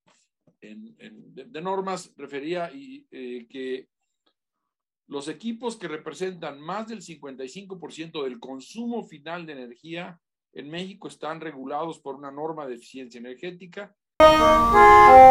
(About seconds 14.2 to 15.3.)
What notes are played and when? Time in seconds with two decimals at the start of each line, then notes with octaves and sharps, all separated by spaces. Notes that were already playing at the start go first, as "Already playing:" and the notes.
Already playing: D#4 D#5
14.39 A#3
14.73 F4 G#4
15.07 C4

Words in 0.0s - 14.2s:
en, de, normas. Refería y, eh, que los equipos que representan más del 55% del consumo final de energía en México están regulados por una norma de eficiencia energética